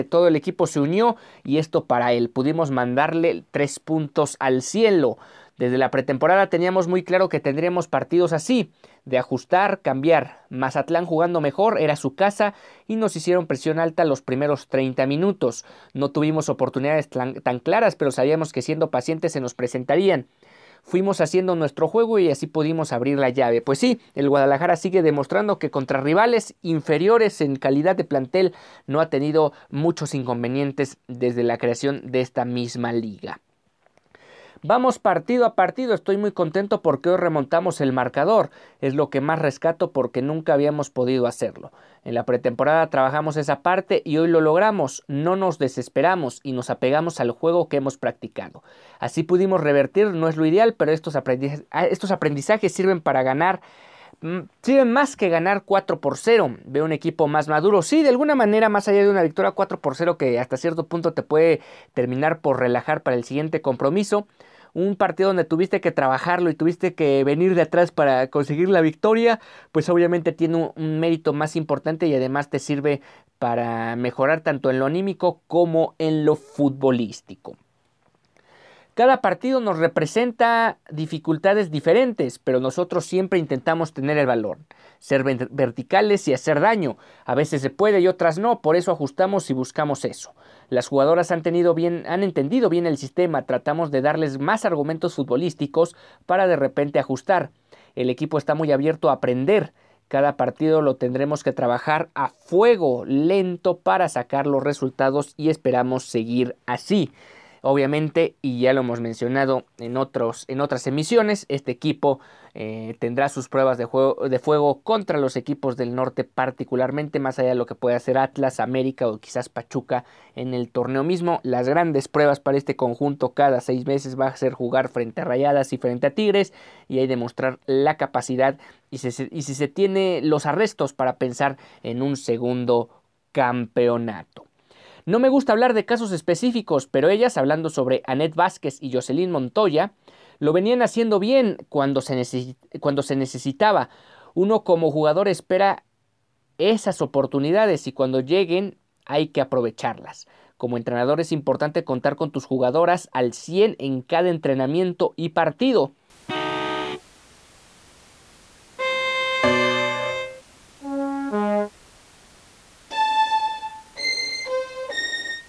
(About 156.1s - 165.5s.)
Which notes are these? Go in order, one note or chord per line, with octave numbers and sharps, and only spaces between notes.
D#4 F#4 A4
C5
B2 D5
C#4
G#3
A5
C7
C5
A#6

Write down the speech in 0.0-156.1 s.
Todo el equipo se unió y esto para él. Pudimos mandarle tres puntos al cielo. Desde la pretemporada teníamos muy claro que tendríamos partidos así, de ajustar, cambiar. Mazatlán jugando mejor, era su casa y nos hicieron presión alta los primeros 30 minutos. No tuvimos oportunidades tan claras, pero sabíamos que siendo pacientes se nos presentarían fuimos haciendo nuestro juego y así pudimos abrir la llave. Pues sí, el Guadalajara sigue demostrando que contra rivales inferiores en calidad de plantel no ha tenido muchos inconvenientes desde la creación de esta misma liga. Vamos partido a partido, estoy muy contento porque hoy remontamos el marcador, es lo que más rescato porque nunca habíamos podido hacerlo. En la pretemporada trabajamos esa parte y hoy lo logramos, no nos desesperamos y nos apegamos al juego que hemos practicado. Así pudimos revertir, no es lo ideal, pero estos, ah, estos aprendizajes sirven para ganar mm, sirven más que ganar 4 por 0. Veo un equipo más maduro. Sí, de alguna manera, más allá de una victoria 4 por 0 que hasta cierto punto te puede terminar por relajar para el siguiente compromiso un partido donde tuviste que trabajarlo y tuviste que venir de atrás para conseguir la victoria, pues obviamente tiene un, mérito más importante y además te sirve para mejorar tanto en lo anímico como en lo futbolístico. Cada partido nos representa dificultades diferentes, pero nosotros siempre intentamos tener el valor, ser verticales y hacer daño. A veces se puede y otras no, por eso ajustamos y buscamos eso. Las jugadoras han, han entendido bien el sistema, tratamos de darles más argumentos futbolísticos para de repente ajustar. El equipo está muy abierto a aprender. Cada partido lo tendremos que trabajar a fuego lento para sacar los resultados y esperamos seguir así. Obviamente, y ya lo hemos mencionado en, otros, en otras emisiones, este equipo eh, tendrá sus pruebas de, juego, de fuego contra los equipos del norte, particularmente más allá de lo que puede hacer Atlas, América o quizás Pachuca en el torneo mismo. Las grandes pruebas para este conjunto cada seis meses va a ser jugar frente a Rayadas y frente a Tigres y ahí demostrar la capacidad y si se tiene los arrestos para pensar en un segundo campeonato. No me gusta hablar de casos específicos, pero ellas, hablando sobre Annette Vázquez y Jocelyn Montoya, lo venían haciendo bien cuando se, cuando se necesitaba. Uno como jugador espera esas oportunidades y cuando lleguen hay que aprovecharlas. Como entrenador es importante contar con tus jugadoras al 100 en cada entrenamiento y partido.